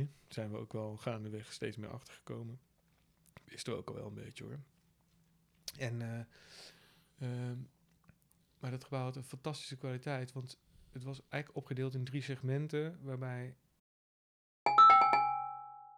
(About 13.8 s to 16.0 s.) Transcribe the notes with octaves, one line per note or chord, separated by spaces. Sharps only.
G#5
E6
G5
G#5
G#5